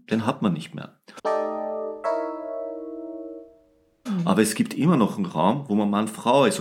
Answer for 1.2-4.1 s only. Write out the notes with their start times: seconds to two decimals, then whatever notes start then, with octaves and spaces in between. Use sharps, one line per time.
1.25 A3 D#4 G4 A4 D5 D#5
2.04 D#4 E4 A#4 C#5 E5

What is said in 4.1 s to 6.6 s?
Aber es gibt immer noch einen Raum, wo man Mann-Frau ist.